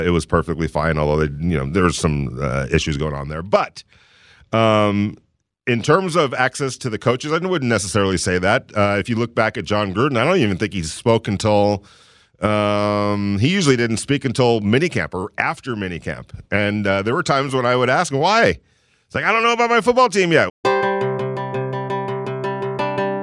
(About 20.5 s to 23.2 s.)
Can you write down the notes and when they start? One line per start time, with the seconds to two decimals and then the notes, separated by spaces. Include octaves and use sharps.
20.65 G3 G4 C5
20.83 G3
21.01 C3
21.19 C3
21.37 G3
21.54 C3
21.73 G3
21.90 G3
22.08 C3
22.26 C3
22.44 G3
22.62 C3
22.79 G3 D4
22.98 G3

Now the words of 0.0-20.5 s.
it was perfectly fine. Although they, you know there was some uh, issues going on there, but. Um, in terms of access to the coaches, I wouldn't necessarily say that. Uh, if you look back at Jon Gruden, I don't even think he spoke until um, he usually didn't speak until minicamp or after minicamp. And uh, there were times when I would ask him why. It's like I don't know about my football team yet.